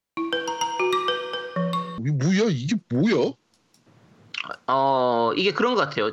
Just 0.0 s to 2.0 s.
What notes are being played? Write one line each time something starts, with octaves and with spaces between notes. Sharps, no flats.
E4
B4
A#5
A#5
F#4
D6
B4
B4
F3
C#6